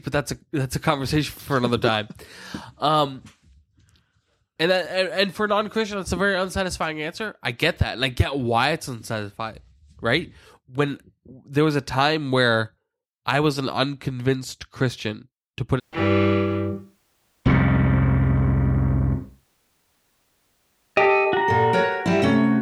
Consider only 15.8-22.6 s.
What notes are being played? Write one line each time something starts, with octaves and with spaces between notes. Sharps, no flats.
G2 E3
C2 F2 G#2 C#3
G4 A4 D#5
F#4 A#5
A#2 A4
A#4 B4 C#5
G3 E4
C3 A3 C#4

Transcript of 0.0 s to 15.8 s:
but that's a that's a conversation for another time. Um, and that, and, and for non Christian, that's a very unsatisfying answer. I get that, and I get why it's unsatisfying. Right when there was a time where I was an unconvinced Christian, to put